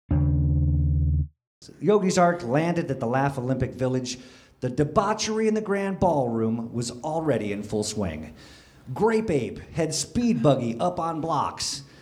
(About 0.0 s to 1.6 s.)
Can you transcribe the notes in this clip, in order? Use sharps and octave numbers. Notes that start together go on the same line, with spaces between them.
D#2 C#3 D4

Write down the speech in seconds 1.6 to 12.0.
Yogi's ark landed at the Laugh Olympic Village, the debauchery in the grand ballroom was already in full swing. Grape Ape had speed buggy up on blocks